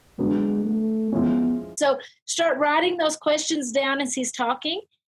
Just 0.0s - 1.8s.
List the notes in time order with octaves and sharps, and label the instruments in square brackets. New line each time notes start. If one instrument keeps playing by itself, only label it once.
[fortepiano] D3 F#3 B3 [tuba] G#3
[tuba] A3
[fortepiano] F3 G#3 C#4 E4 [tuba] B3